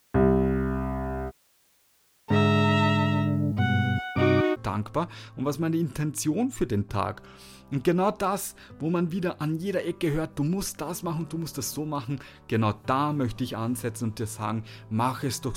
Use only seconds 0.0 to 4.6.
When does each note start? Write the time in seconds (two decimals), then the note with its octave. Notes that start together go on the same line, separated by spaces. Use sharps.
0.14 C2
2.30 G#2 D3 E5 A#5
3.58 G2 B2 F#5
4.16 G2 C3 D#4 F#4 D6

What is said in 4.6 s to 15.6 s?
dankbar und was ist meine Intention für den Tag? Und genau das, wo man wieder an jeder Ecke hört, du musst das machen, du musst das so machen, genau da möchte ich ansetzen und dir sagen, mach es doch